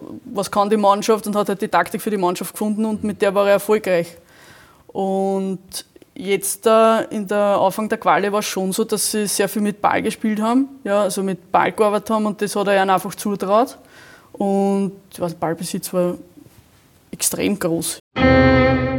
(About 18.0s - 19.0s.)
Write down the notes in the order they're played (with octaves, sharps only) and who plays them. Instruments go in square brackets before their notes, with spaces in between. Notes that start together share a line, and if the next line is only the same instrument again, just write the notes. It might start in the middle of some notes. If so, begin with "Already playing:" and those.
[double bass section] B1 E2 C3 [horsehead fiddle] C4